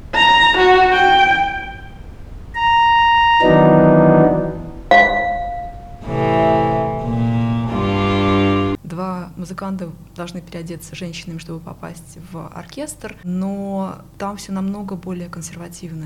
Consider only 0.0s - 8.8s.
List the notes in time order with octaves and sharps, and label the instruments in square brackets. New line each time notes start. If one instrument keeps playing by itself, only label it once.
[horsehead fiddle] A#5
F#4
G5
[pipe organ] A#5
D#3 E3 F#3 B3 D4 D#4
[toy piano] F5
[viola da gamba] A2 C3 E3
A#2
G2 D4 F4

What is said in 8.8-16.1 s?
Два музыканта должны переодеться женщинами, чтобы попасть в оркестр, но там все намного более консервативно